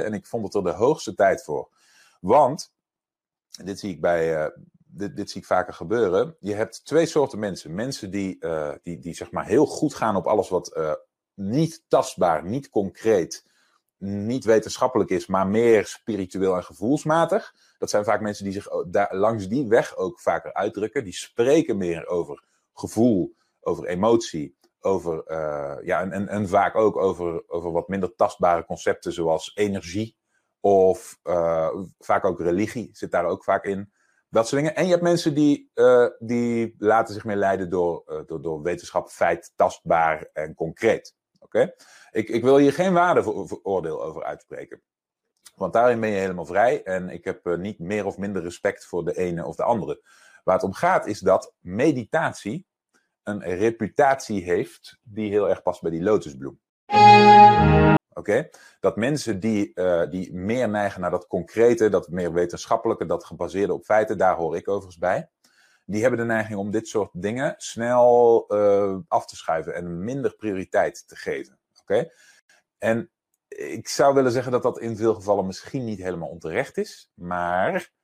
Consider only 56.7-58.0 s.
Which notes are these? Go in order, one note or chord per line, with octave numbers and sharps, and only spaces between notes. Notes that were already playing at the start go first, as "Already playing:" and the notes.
A#2 G#3 G#4
D#2 D#3 G#3